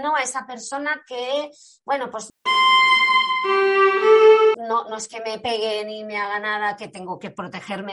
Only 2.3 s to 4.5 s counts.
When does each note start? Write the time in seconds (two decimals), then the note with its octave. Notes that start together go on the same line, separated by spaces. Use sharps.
2.46 C6
3.45 G4
4.00 A4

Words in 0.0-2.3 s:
no a esa persona que, bueno, pues